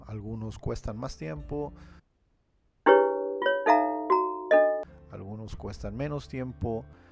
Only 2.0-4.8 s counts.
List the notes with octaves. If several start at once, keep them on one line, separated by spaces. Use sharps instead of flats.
D4 E4 G4 G#4 B4 C#5
F4 C#5
D#4 A4 E5 F5 A#5
F#4 A#5
D4 A4 D#5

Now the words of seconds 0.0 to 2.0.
Algunos cuestan más tiempo,